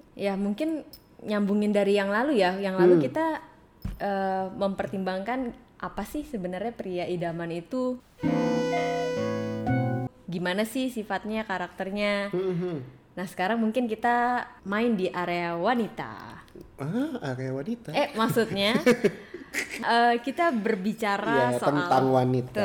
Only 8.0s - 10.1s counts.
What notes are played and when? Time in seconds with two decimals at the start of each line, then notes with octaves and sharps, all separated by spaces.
8.23 E3 A#3 C4 D4 D#4 B4
8.72 D#5 F5
9.17 A2 C#5
9.67 B2 C4 F#5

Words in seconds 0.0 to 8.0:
Ya mungkin nyambungin dari yang lalu ya. Yang lalu kita eh, mempertimbangkan apa sih sebenarnya pria idaman itu